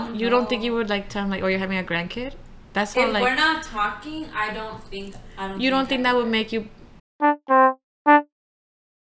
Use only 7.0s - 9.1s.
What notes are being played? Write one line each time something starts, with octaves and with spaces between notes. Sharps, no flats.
D4
C4
D4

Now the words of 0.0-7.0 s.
Uh-huh. You don't think you would like tell him like, oh, you're having a grandkid? That's how If like we're not talking, I don't think. I don't. you don't think I that would make you.